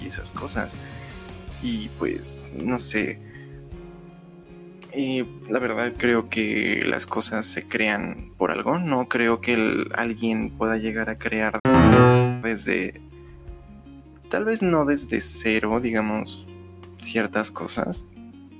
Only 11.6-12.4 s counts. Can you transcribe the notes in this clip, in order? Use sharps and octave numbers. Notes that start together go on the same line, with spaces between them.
C3
E2
A2
B2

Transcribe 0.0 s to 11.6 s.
y esas cosas. Y pues, no sé. Y la verdad creo que las cosas se crean por algo. No creo que alguien pueda llegar a crear